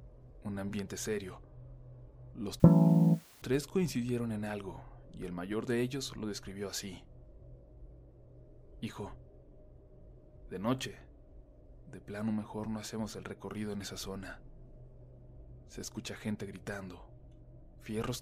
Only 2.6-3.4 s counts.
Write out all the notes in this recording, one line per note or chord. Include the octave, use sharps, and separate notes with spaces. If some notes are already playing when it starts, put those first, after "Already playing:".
E3 F#3 A3 C#4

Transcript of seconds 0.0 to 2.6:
un ambiente serio. Los